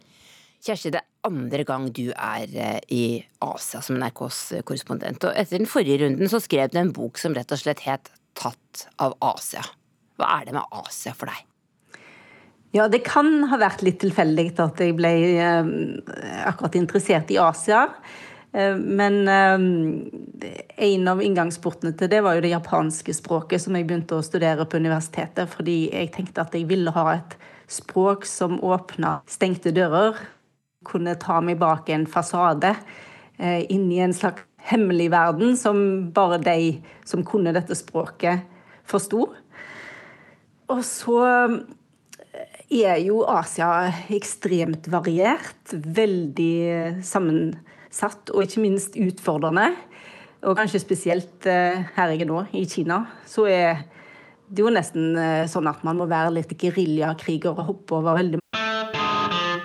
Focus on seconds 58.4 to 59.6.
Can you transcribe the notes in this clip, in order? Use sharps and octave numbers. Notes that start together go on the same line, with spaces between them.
A3
D3 G#3
F3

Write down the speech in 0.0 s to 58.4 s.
Kjersti, det er andre gang du er eh, i Asia som NRKs korrespondent. Og etter den forrige runden så skrev du en bok som rett og slett het Tatt av Asia. Hva er det med Asia for deg? Ja, det kan ha vært litt tilfeldig at jeg ble eh, akkurat interessert i Asia. Eh, men eh, en av inngangsportene til det var jo det japanske språket som jeg begynte å studere på universitetet, fordi jeg tenkte at jeg ville ha et språk som åpna stengte dører. Kunne ta meg bak en fasade eh, inn i en slags hemmelig verden som bare de som kunne dette språket, forsto. Og så er jo Asia ekstremt variert. Veldig sammensatt satt, og ikke minst utfordrende. Og kanskje spesielt eh, her jeg er nå, i Kina, så er det jo nesten eh, sånn at man må være litt geriljakriger og hoppe over veldig